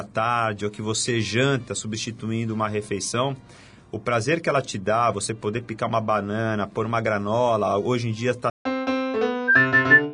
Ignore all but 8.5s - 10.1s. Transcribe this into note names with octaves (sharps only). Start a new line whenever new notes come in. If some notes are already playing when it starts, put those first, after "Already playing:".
C4
C4
A3
B3
G6
C3 A6
C3 A6
C3
D3 A6